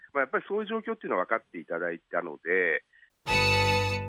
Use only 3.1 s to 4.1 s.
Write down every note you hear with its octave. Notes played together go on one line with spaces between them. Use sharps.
G1 B4 A5 D#6 C#7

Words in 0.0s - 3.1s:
まあ、やっぱりそういう状況っていうのは分かっていただいたので、